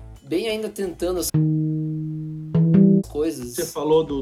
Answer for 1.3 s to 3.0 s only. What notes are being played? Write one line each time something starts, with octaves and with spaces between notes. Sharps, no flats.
D#3
E3
G3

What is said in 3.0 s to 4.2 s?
coisas. Você falou do,